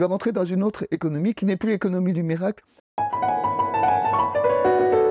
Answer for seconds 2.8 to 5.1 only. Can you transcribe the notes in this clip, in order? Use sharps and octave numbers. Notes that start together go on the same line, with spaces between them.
G#5
B5
F#5
G#5
B5
B5
A5
F#5
G#5
A5
C#6
B5
D5
B4
C#5
F#4
F#4
A4